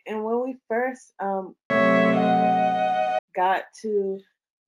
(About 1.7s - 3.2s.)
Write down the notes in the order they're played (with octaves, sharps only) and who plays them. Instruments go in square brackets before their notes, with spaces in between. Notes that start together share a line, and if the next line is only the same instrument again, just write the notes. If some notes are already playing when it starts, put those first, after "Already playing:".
Already playing: [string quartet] C3 F#3 A3 C#5 E5
D#5 F#5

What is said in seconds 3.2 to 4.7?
got to